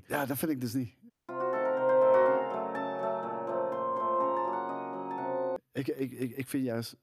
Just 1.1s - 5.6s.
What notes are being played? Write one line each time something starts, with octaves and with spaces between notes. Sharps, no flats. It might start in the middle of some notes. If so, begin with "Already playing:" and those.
C3 F4
F#4
D#3 A3 C4 A4
A#4
C3 C5
C5
D#3 A3 C4 A4
F#4
C#3 F5
F#3 A3
C#3 A5
F#3 A3
A#2
F3 A3
A#2 C6
F3 A3 C6
C#3 A#5
A5
F#3 A#3
F#5
C#3 D#5
F#3 A#3
A5
C3 F#5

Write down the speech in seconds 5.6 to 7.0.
Ik, ik, ik, ik vind juist...